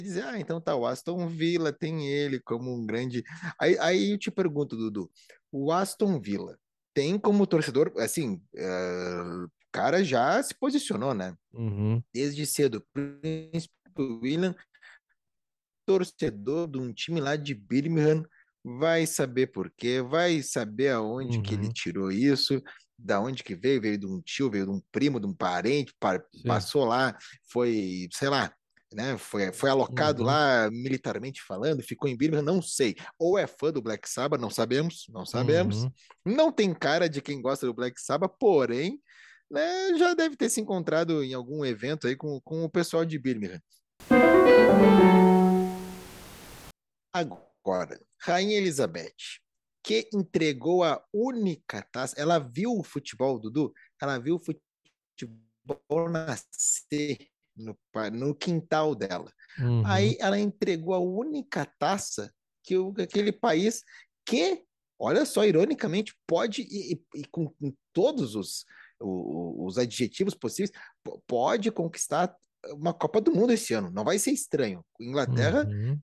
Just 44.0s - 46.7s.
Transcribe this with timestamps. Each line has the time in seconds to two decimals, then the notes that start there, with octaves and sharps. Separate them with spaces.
44.11 B3 C5
44.23 E4
44.34 F#4
44.45 C4 B4
44.57 A3
44.69 G3
44.80 G3 A4
44.98 F#3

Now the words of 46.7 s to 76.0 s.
Agora, Rainha Elizabeth, que entregou a única taça, ela viu o futebol, Dudu, ela viu o futebol nascer no, no quintal dela. Uhum. Aí ela entregou a única taça que o, aquele país que, olha só, ironicamente, pode, e, e com, com, todos os, os, os adjetivos possíveis, pode conquistar uma Copa do Mundo esse ano. Não vai ser estranho. Inglaterra Uhum.